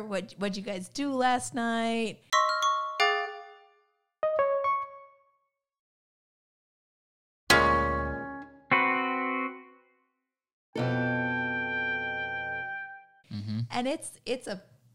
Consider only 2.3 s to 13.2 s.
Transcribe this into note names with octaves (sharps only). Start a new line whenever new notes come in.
D#5 C6 C#6 E6 A#6 B6
F6
C#6
G#4 F5 G5 D6 F#6 A6
D#5
C#5
C#6
D2 A#2 G#3 C#4 F4
C4 F#4 B4
F2 B2 A4 G5